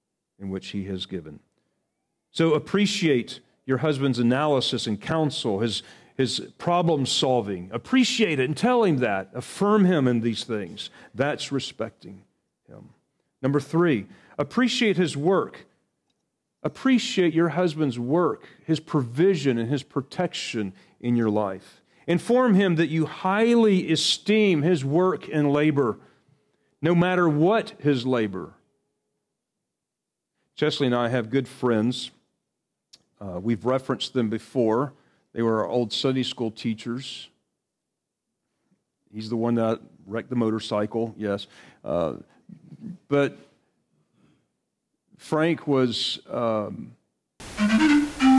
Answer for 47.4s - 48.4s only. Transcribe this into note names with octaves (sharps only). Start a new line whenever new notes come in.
G#3
A3
D#4
D4
C4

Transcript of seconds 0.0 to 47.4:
in which He has given. So appreciate your husband's analysis and counsel, his, his problem solving. Appreciate it and tell him that. Affirm him in these things. That's respecting him. Number three, appreciate his work. Appreciate your husband's work, his provision, and his protection in your life. Inform him that you highly esteem his work and labor, no matter what his labor. Chesley and I have good friends. Uh, we've referenced them before. They were our old Sunday school teachers. He's the one that wrecked the motorcycle, yes. Uh, but Frank was, um,